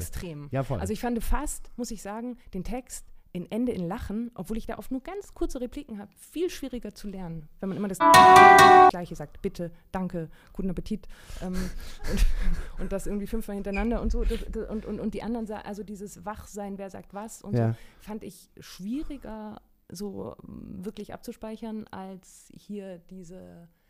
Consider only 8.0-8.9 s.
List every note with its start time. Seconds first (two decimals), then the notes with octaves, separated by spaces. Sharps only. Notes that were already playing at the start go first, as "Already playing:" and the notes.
Already playing: D4 E4
8.14 F#4
8.36 G4
8.58 F#4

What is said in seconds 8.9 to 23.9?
Gleiche sagt. Bitte, danke, guten Appetit. Ähm, und, und, das irgendwie fünfmal hintereinander und so. Und, und, und die anderen sagen, also dieses Wachsein, wer sagt was und ja. so, fand ich schwieriger so wirklich abzuspeichern, als hier diese,